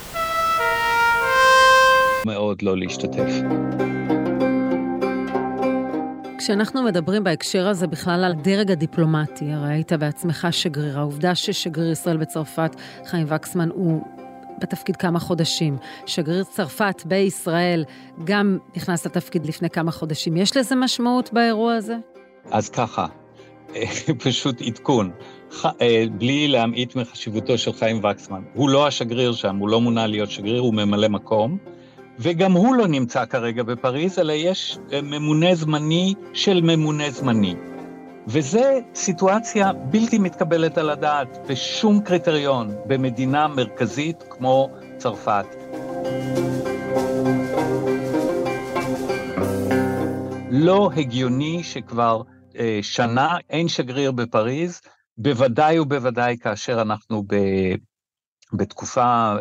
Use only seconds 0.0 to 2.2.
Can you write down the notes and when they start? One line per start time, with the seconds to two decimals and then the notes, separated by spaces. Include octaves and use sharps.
0.16 E5
0.60 A#4
1.23 C5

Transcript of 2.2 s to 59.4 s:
מאוד לא להשתתף. כשאנחנו מדברים בהקשר הזה בכלל על הדרג הדיפלומטי, הרי היית בעצמך שגריר, העובדה ששגריר ישראל בצרפת, חיים וקסמן, הוא בתפקיד כמה חודשים. שגריר צרפת בישראל גם נכנס לתפקיד לפני כמה חודשים. יש לזה משמעות באירוע הזה? אז ככה, פשוט עדכון, אה, בלי להמעיט מחשיבותו של חיים וקסמן. הוא לא השגריר שם, הוא לא מונה להיות שגריר, הוא ממלא מקום. וגם הוא לא נמצא כרגע בפריז, אלא יש אה, ממונה זמני של ממונה זמני. וזה סיטואציה בלתי מתקבלת על הדעת בשום קריטריון במדינה מרכזית כמו צרפת. לא הגיוני שכבר שנה אין שגריר בפריז, בוודאי ובוודאי כאשר אנחנו ב, בתקופה